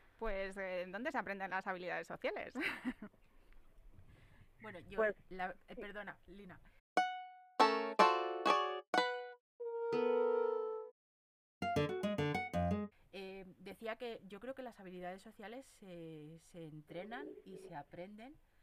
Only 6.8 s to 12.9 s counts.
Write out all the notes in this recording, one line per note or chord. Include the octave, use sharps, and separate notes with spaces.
F#5
A3 C#4 A4 A#4
F4 F#4 A4 C5 D5
F#4 G#4 C#5 D5
B4 F#5
A#4
B3 A4 B4
F5
D3
F#4
G#3
D3
F#5
F2
G#3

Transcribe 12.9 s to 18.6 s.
eh, decía que yo creo que las habilidades sociales se, se entrenan y se aprenden